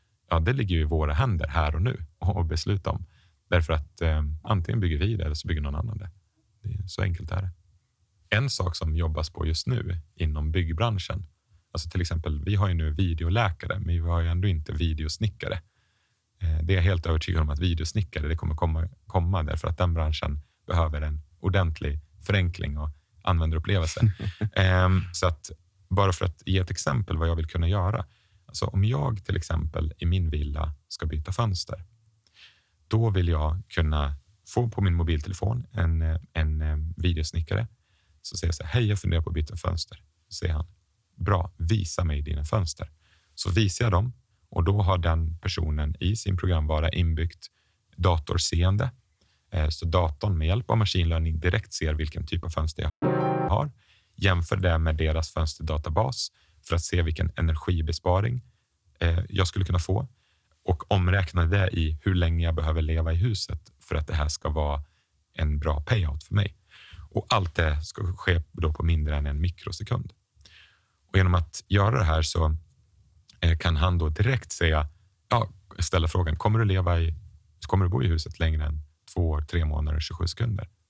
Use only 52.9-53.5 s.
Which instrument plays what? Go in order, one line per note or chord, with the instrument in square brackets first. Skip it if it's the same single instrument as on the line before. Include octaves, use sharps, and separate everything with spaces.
[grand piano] C3 D#3 F#3 C4
G5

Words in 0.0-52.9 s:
ja, det ligger ju i våra händer här och nu och besluta om. Därför att eh, antingen bygger vi det eller så bygger någon annan det. det är, så enkelt är det. En sak som jobbas på just nu inom byggbranschen, alltså till exempel, vi har ju nu videoläkare, men vi har ju ändå inte videosnickare. Eh, det är jag helt övertygad om att videosnickare, det kommer komma, komma därför att den branschen behöver en ordentlig förenkling och användarupplevelse. eh, så att bara för att ge ett exempel vad jag vill kunna göra. Alltså om jag till exempel i min villa ska byta fönster, då vill jag kunna få på min mobiltelefon en, en eh, videosnickare. Så säger jag så här, hej, jag funderar på att byta fönster. Så säger han, bra, visa mig dina fönster. Så visar jag dem och då har den personen i sin programvara inbyggt datorseende. Eh, så datorn med hjälp av machine learning direkt ser vilken typ av fönster jag